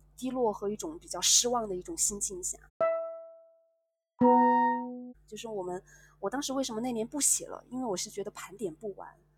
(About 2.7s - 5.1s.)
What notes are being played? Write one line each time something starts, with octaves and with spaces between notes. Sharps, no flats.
E5
B3 A#5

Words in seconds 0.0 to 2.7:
低落和一种比较失望的一种心境下。